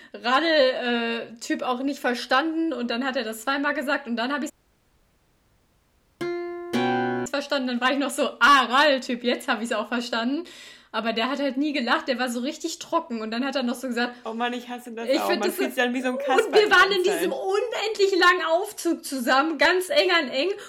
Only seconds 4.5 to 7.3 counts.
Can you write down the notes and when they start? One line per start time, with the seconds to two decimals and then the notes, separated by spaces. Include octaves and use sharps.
6.21 F4
6.73 B2 B3 C#4 G5